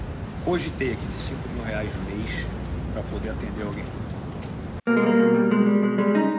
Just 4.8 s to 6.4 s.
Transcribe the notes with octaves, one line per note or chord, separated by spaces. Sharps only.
B2 A#3
G#3
G3 A#3
B2
G3
B2 G#3
G3
B2 G#3
G3 G#3
C#3 D#4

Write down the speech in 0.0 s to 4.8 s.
cogitei aqui de 5 mil reais mês para poder atender alguém.